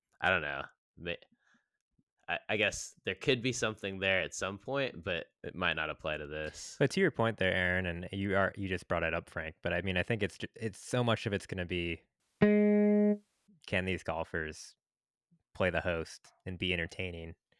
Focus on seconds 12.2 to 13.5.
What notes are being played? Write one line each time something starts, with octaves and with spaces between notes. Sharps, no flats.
G#3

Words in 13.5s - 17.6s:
can these golfers play the host and be entertaining